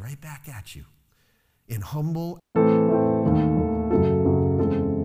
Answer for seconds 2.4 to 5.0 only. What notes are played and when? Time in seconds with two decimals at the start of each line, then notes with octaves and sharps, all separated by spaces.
2.55 A2 E3 A3 C4 A4
2.89 A2 E3 A3 C4
3.23 D#2 D#3 A3
3.57 D#2 D#3 A3
3.90 F#2 C#3 F#3 A4
4.25 F#2 C#3 F#3
4.59 E2 C#3 G#3 C4 A4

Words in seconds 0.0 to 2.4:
right back at you. In humble